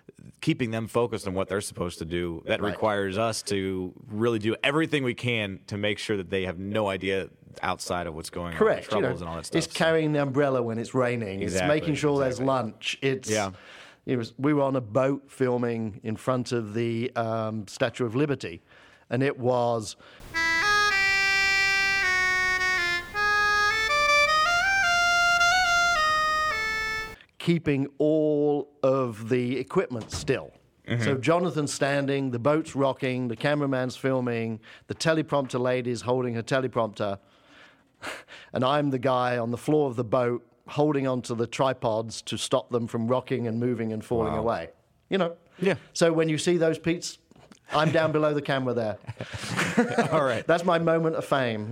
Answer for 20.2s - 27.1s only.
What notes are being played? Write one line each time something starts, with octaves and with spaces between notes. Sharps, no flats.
E4
G#4
G4
F#4
F#4
F4
G#4
A4
D5
D5
D#5
F5
G5
F5
F5
F#5
F5
D#5
A4